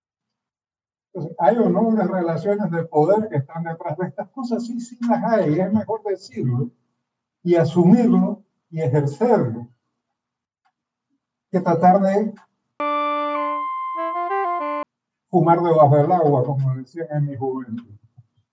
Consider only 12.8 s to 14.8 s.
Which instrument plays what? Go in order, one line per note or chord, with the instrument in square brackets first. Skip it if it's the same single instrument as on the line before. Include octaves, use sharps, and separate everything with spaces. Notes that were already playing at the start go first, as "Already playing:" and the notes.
Already playing: [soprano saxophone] D4 [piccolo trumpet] D6
[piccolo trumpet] C6
[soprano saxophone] E4
F4
G4
F4
D4